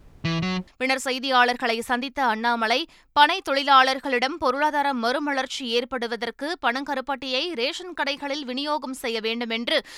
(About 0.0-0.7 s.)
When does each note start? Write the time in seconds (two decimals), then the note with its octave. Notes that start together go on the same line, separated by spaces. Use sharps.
0.25 E3
0.42 F#3